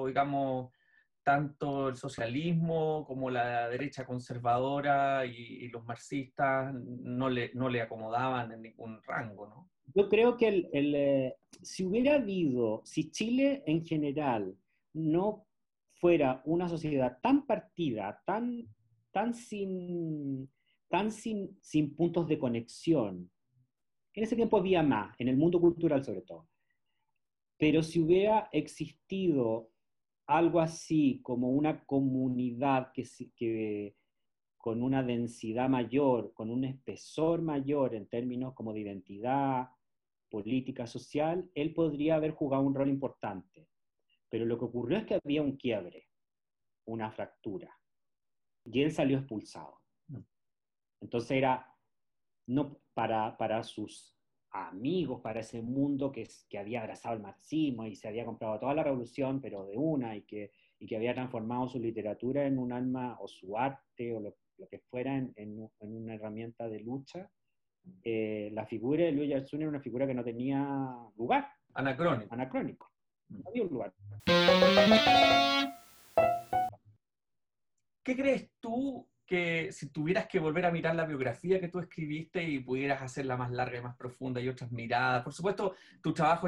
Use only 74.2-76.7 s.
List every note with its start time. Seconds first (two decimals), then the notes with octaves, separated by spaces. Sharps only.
74.28 F3 C5
74.48 F#3 C#5
74.62 C#5
74.67 G3
74.77 D#5
74.87 A3 E5
74.97 D4
75.07 C#4 F#5
75.14 F5
75.22 E5
75.30 F5
76.17 E5
76.22 F5
76.53 F#5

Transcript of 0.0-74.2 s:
digamos, tanto el socialismo como la derecha conservadora y, los marxistas no le, no le acomodaban en ningún rango, ¿no? Yo creo que el, eh, si hubiera habido, si Chile en general no fuera una sociedad tan partida, tan, tan, sin, tan sin, sin puntos de conexión. En ese tiempo había más, en el mundo cultural sobre todo. Pero si hubiera existido algo así como una comunidad que, que, con una densidad mayor, con un espesor mayor en términos como de identidad política, social, él podría haber jugado un rol importante. Pero lo que ocurrió es que había un quiebre, una fractura, y él salió expulsado. Mm. Entonces era, no para, para sus amigos, para ese mundo que, que había abrazado el marxismo y se había comprado toda la revolución, pero de una, y que, y que había transformado su literatura en un alma, o su arte, o lo, que fuera, en, en, una herramienta de lucha, eh, la figura de Luis Yarsun era una figura que no tenía lugar. Anacrónico. Anacrónico.